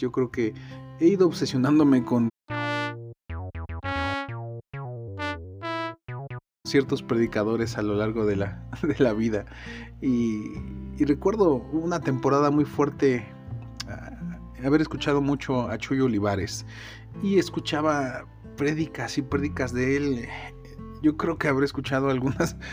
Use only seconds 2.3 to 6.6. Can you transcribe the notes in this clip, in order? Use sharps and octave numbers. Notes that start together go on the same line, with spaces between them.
A#2 D4
E2
F#2
E2
E2
F#2 C#4
E2
G2
A#2
C#3
B2
A#2
G2
F#2 D4
E2
F#2
G2
A#2 E4
B2
C#3
B2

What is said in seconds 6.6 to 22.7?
ciertos predicadores a lo largo de la, de la vida y, recuerdo una temporada muy fuerte ah, haber escuchado mucho a Chuy Olivares y escuchaba prédicas y prédicas de él yo creo que habré escuchado algunas